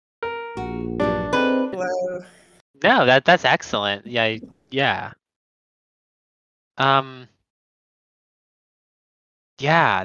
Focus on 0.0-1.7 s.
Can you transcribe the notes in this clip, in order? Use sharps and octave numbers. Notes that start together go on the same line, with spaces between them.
A#4
A#1 F#4
G2 F#3 G3 D4
C4 D#4 G#4 B4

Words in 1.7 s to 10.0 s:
Hello. no that that's excellent. Yeah, yeah. Um. Yeah,